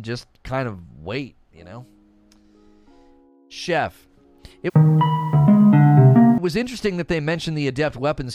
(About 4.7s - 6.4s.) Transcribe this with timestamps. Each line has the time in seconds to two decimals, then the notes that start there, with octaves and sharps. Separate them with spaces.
4.76 D#3
5.01 B5
5.33 D2
5.48 G#3
5.73 D3
5.97 C3
6.16 A#3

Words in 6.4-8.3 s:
was interesting that they mentioned the adept weapons